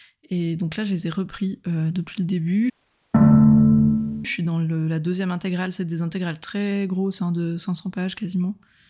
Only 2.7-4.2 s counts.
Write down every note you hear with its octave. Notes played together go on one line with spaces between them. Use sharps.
F1 C#2 D3 A3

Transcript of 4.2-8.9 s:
Je suis dans le- la deuxième intégrale, c'est des intégrales très grosses, hein, de 500 pages quasiment.